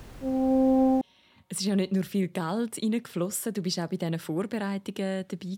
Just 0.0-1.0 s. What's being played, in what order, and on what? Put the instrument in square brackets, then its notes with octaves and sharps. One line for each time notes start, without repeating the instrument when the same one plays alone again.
[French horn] C4